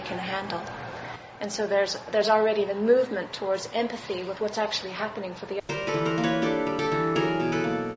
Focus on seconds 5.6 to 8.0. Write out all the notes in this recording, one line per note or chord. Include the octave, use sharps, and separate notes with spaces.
G3 A#4 C5
A4 B4
E3
A#4 C5
A#3
B4 C#5
D4 G4 A4
G3
G4 A4
E3
F#3 G#4 A#4
B2
A4 B4
A#3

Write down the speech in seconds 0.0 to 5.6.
can handle. And so there's, there's already the movement towards empathy with what's actually happening for the